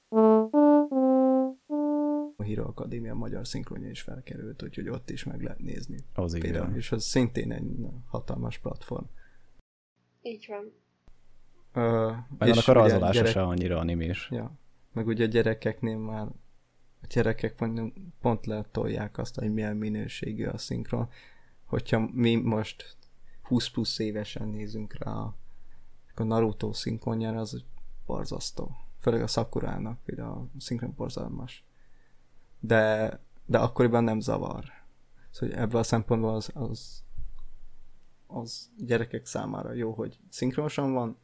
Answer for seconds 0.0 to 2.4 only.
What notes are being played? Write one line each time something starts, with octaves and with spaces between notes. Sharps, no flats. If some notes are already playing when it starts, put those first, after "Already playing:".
A3
D4
C4
D4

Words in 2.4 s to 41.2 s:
Hero Akadémia magyar szinkronja is felkerült, úgyhogy ott is meg lehet nézni. Az Például, igen. És az szintén egy hatalmas platform. Így van. Uh, meg annak a rajzolása gyerek... se annyira animés. Ja. Meg ugye a gyerekeknél már a gyerekek pont letolják azt, hogy milyen minőségű a szinkron. Hogyha mi most 20 plusz évesen nézünk rá a Naruto szinkronjára, az borzasztó. Főleg a Sakurának, például a szinkron borzalmas. De, de akkoriban nem zavar. Szóval ebből a szempontból az, az, az gyerekek számára jó, hogy szinkronosan van,